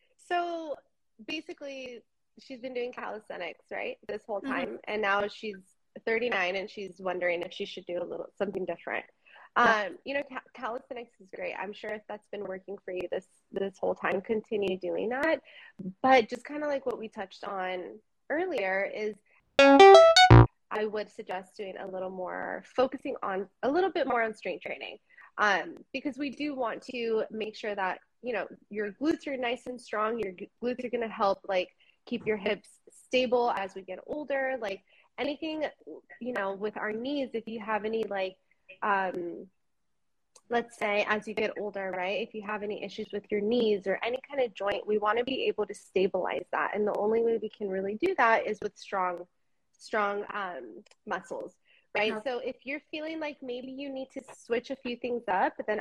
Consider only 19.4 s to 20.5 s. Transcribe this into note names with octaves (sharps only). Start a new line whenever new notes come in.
C#4
G4
E5
F#5
A#1